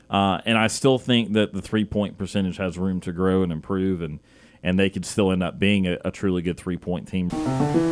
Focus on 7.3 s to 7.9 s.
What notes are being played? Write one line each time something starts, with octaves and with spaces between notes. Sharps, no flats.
D#3
C3
D3
E3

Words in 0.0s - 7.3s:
Uh, and I still think that the three point percentage has room to grow and improve, and and they could still end up being a, a truly good three point team.